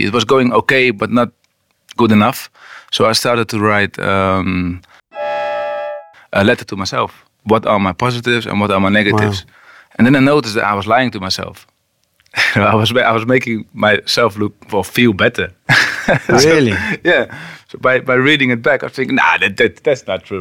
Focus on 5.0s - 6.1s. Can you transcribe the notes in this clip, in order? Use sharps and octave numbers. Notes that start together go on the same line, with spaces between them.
D5 E5 G#5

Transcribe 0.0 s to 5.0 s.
It was going okay, but not good enough. So I started to write um,